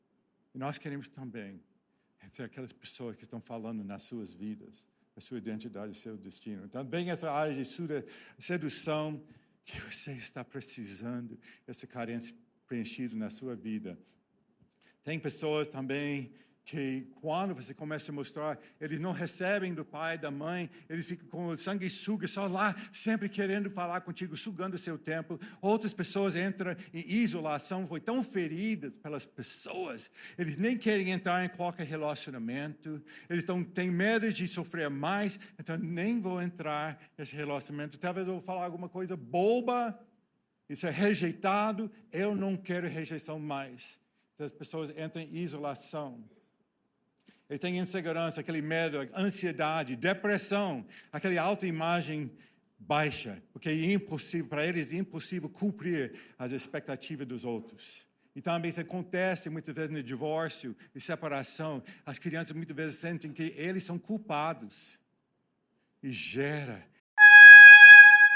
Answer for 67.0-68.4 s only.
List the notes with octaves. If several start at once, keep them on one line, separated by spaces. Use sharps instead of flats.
G#5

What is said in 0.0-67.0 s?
E nós queremos também ser aquelas pessoas que estão falando nas suas vidas, a sua identidade, seu destino. Também essa área de sedução, que você está precisando essa carência preenchida na sua vida. Tem pessoas também que quando você começa a mostrar, eles não recebem do pai, da mãe, eles ficam com o sanguessuga só lá, sempre querendo falar contigo, sugando o seu tempo. Outras pessoas entram em isolação, foi tão feridas pelas pessoas, eles nem querem entrar em qualquer relacionamento, eles tão, têm medo de sofrer mais, então nem vou entrar nesse relacionamento. Talvez eu vou falar alguma coisa boba, isso é rejeitado, eu não quero rejeição mais. Então, as pessoas entram em isolação. Ele tem insegurança, aquele medo, ansiedade, depressão, aquela autoimagem baixa, porque é impossível, para eles é impossível cumprir as expectativas dos outros. E também isso acontece muitas vezes no divórcio e separação. As crianças muitas vezes sentem que eles são culpados. E gera